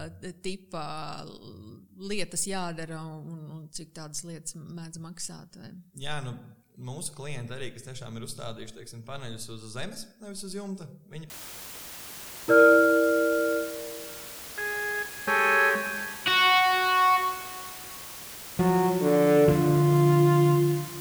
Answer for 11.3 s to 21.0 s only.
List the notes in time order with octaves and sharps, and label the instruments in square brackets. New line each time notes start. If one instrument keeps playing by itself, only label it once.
[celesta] E4 A#4 D5 F6
[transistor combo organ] G#4
[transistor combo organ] G#3 G4 [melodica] A4 C#5 G#5
[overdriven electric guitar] F#4
[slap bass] F3 [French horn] F#3
[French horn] D3
[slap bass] D3 F3 [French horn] F4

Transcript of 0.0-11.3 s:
tipa lietas jādara, un, un cik tādas lietas mēdz maksāt? Vai? Jā, nu, mūsu klienti arī, kas tiešām ir uzstādījuši teiksim, paneļus uz zemes, nevis uz jumta, viņi